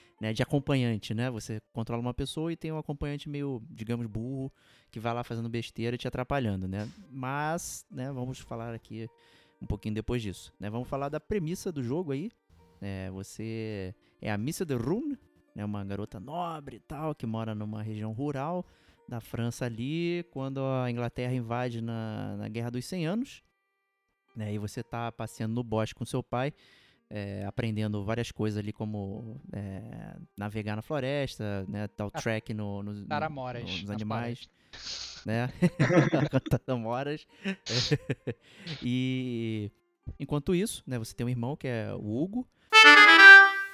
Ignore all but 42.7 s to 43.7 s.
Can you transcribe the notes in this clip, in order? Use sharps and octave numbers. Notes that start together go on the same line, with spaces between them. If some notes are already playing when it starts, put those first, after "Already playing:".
A4
D4
G#4
E4
G4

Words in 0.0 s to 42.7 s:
né, de acompanhante, né? Você controla uma pessoa e tem um acompanhante meio, digamos, burro, que vai lá fazendo besteira e te atrapalhando, né? Mas, né, vamos falar aqui um pouquinho depois disso, né? Vamos falar da premissa do jogo aí. É, você é a Missa de Rune, né, uma garota nobre e tal, que mora numa região rural da França ali, quando a Inglaterra invade na, na Guerra dos 100 Anos. Né, e você tá passeando no bosque com seu pai, é, aprendendo várias coisas ali, como é, navegar na floresta, né, o Ah, track no, no, no- Taramoras. nos animais né? E enquanto isso, né, você tem um irmão que é o Hugo,